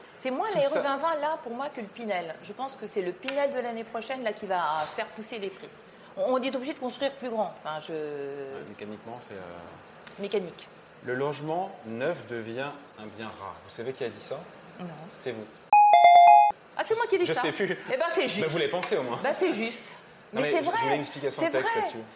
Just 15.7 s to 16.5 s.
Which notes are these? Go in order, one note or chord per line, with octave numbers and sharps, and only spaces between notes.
G#5
F5
F5
F5
G#5